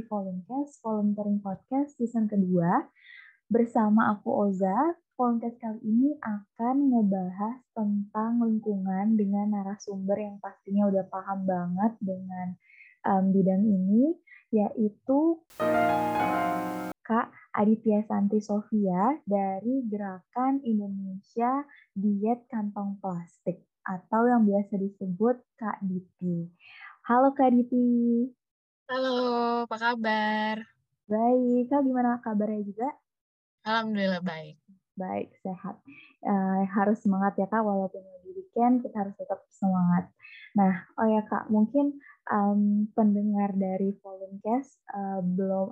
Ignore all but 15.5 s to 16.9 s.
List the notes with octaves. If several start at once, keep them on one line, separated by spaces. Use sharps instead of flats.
A#2 F3 A#3 D#4 D#5
F5
G#5
G#5
F#2 F3 C4 D#4 F#5
F5